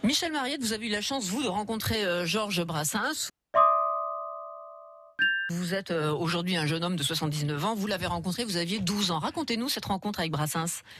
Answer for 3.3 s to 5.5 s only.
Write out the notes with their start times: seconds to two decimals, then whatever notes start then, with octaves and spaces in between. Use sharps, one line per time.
3.54 D5 E5 C6 D6 D#6
5.19 G6 A6 F7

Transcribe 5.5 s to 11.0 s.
Vous êtes euh, aujourd'hui un jeune homme de 79 ans. Vous l'avez rencontré, vous aviez 12 ans. Racontez-nous cette rencontre avec Brassens.